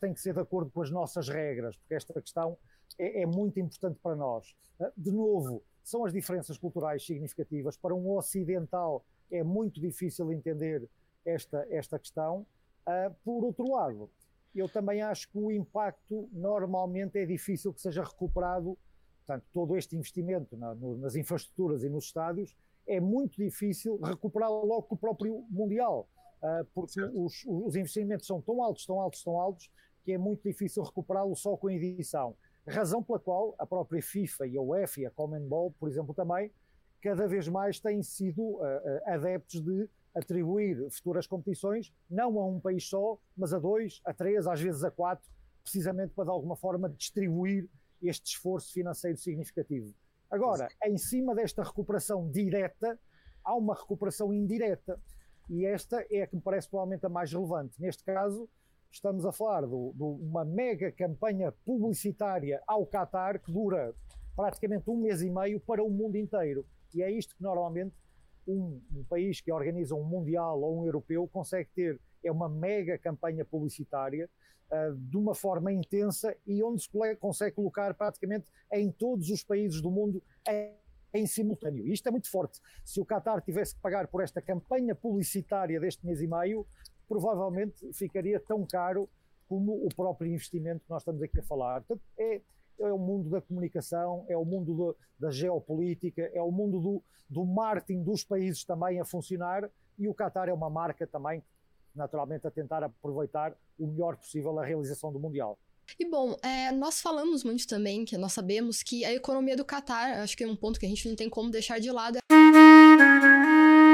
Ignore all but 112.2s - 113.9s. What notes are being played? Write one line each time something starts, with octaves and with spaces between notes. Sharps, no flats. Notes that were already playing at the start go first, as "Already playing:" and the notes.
D#4
D#4
C#4
C#4
D#4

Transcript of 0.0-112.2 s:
tem que ser de acordo com as nossas regras, porque esta questão é, é muito importante para nós. Uh, de novo, são as diferenças culturais significativas. Para um ocidental é muito difícil entender esta, esta questão. Uh, por outro lado, eu também acho que o impacto normalmente é difícil que seja recuperado. Portanto, todo este investimento na, no, nas infraestruturas e nos estádios é muito difícil recuperá-lo logo com o próprio Mundial, uh, porque os, os, investimentos são tão altos, tão altos, tão altos, que é muito difícil recuperá-lo só com a edição. Razão pela qual a própria FIFA e a UEFA e a Common Ball, por exemplo, também, cada vez mais têm sido uh, adeptos de atribuir futuras competições não a um país só, mas a dois, a três, às vezes a quatro, precisamente para de alguma forma distribuir este esforço financeiro significativo. Agora, em cima desta recuperação direta, há uma recuperação indireta. E esta é a que me parece provavelmente a mais relevante. Neste caso, estamos a falar de uma mega campanha publicitária ao Qatar que dura praticamente um mês e meio para o mundo inteiro. E é isto que normalmente um, um, país que organiza um mundial ou um europeu consegue ter é uma mega campanha publicitária uh, de uma forma intensa e onde se consegue colocar praticamente em todos os países do mundo em, em simultâneo. E isto é muito forte. Se o Qatar tivesse que pagar por esta campanha publicitária deste mês e meio, provavelmente ficaria tão caro como o próprio investimento que nós estamos aqui a falar. Portanto, é, é o mundo da comunicação, é o mundo do, da geopolítica, é o mundo do, do marketing dos países também a funcionar e o Qatar é uma marca também, naturalmente, a tentar aproveitar o melhor possível a realização do Mundial. E bom, é, nós falamos muito também, que nós sabemos que a economia do Catar, acho que é um ponto que a gente não tem como deixar de lado, é